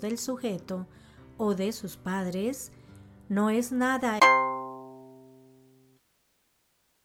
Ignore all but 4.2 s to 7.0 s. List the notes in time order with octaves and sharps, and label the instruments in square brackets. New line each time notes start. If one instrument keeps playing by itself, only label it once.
[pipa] C3 C6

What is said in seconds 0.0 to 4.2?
del sujeto o de sus padres, no es nada